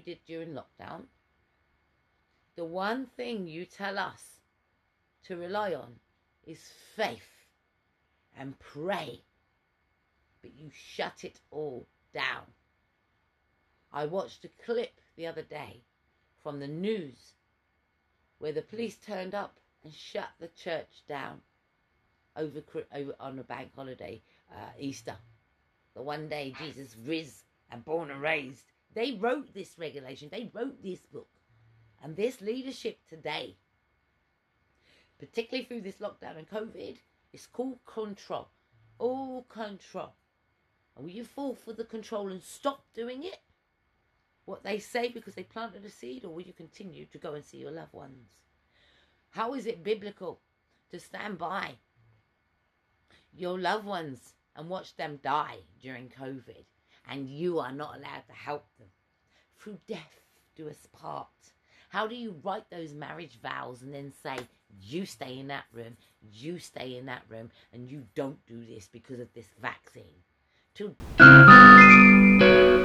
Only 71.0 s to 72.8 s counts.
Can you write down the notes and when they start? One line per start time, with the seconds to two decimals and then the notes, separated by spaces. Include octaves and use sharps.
71.20 C#3 C4 E4 F6 F#6
71.48 G3 B3 D#6 A6
71.78 C7 D#7
71.90 D7
72.41 F#4 B4 C#5